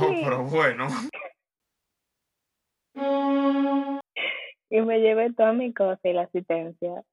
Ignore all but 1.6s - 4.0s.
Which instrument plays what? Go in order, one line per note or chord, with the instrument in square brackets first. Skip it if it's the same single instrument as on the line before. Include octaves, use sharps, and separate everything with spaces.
[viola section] C#4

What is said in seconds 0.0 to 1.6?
Oh, pero bueno.